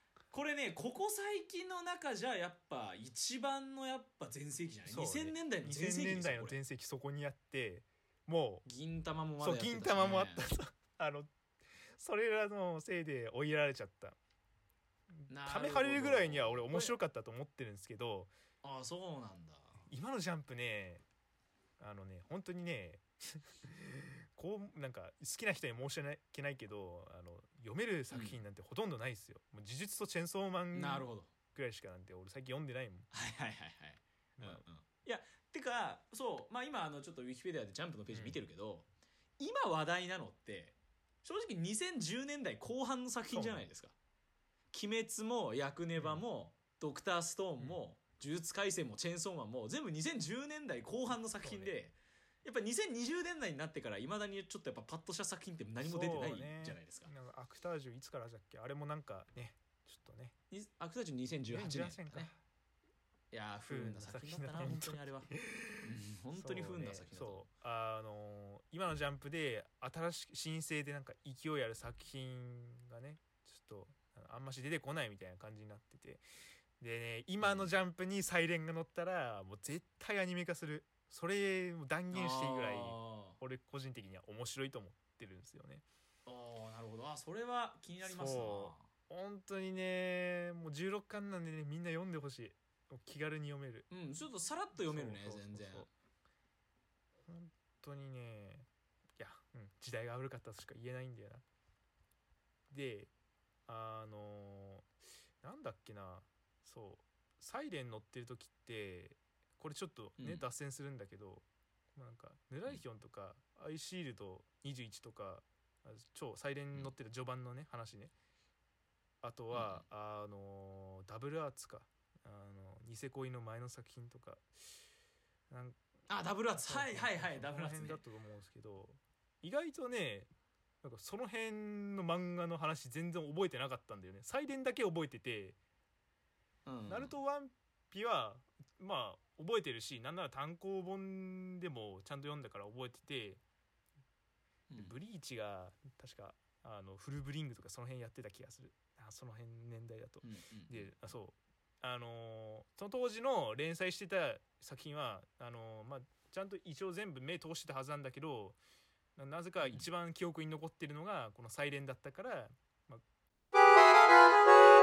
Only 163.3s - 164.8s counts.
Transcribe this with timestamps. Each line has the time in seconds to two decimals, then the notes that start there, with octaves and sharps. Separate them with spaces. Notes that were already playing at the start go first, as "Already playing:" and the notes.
163.54 G4 G#4 B4 D6
163.76 F#4 E5 G#5 B5 C6 D#6
163.93 A4 F5 G#5 D#6
164.09 F4 B4 G#5 B5
164.32 G#4
164.46 F#4 G#4 B4 C#5